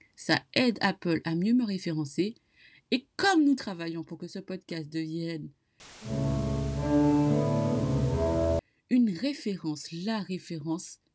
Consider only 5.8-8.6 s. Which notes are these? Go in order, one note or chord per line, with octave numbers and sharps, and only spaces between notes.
C#2 A2
D3 D4
A2 B3
C#2 C3
E2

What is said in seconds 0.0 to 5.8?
Ça aide Apple à mieux me référencer. Et comme nous travaillons pour que ce podcast devienne